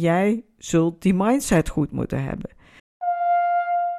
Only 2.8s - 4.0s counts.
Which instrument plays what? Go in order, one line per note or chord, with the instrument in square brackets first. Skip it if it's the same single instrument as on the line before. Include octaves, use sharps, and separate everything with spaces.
[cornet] F5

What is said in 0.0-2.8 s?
Jij zult die mindset goed moeten hebben.